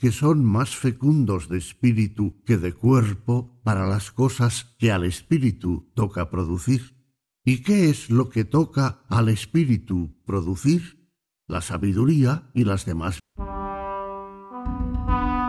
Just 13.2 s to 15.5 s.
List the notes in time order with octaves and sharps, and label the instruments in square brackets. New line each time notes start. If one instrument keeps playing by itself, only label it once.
[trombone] G3 [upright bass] D4
[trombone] B3
[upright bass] C#4
C#4
C#4
[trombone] B3 [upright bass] D4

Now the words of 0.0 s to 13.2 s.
que son más fecundos de espíritu que de cuerpo para las cosas que al espíritu toca producir. ¿Y qué es lo que toca al espíritu producir? la sabiduría y las demás